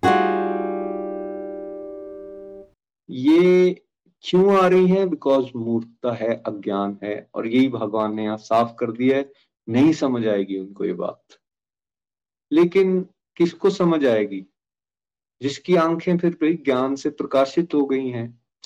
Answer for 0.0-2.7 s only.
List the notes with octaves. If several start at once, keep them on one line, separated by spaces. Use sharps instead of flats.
G3 D#4 F4 F#4 G#4